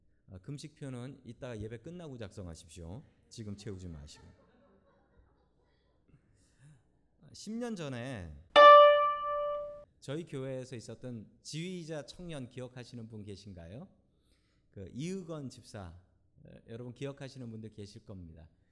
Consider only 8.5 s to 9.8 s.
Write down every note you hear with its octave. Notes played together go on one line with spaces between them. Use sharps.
D5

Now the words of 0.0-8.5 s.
어, 금식표는 이따가 예배 끝나고 작성하십시오. 지금 채우지 마시고. 10년 전에